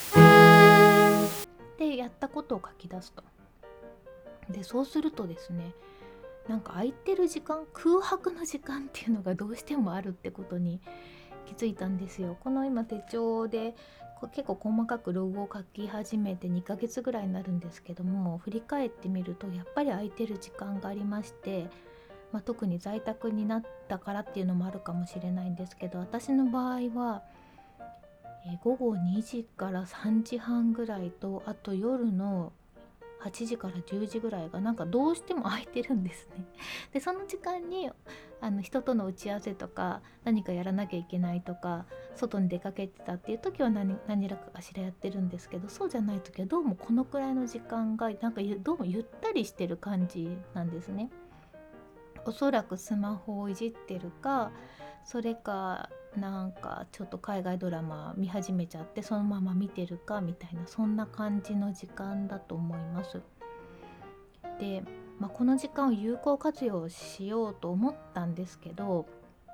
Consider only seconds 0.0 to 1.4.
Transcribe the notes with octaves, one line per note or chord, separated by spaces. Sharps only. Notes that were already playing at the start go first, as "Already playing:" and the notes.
E3 G#3 G#4